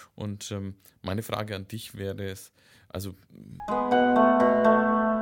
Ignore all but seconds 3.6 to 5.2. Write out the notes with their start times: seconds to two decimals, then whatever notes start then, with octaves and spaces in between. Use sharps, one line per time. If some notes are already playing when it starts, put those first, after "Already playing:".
Already playing: G#5
3.68 G#3 B3
3.91 B2 F#5
4.16 A3
4.40 B2
4.64 A3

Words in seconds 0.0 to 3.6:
Und ähm, meine Frage an dich wäre es, also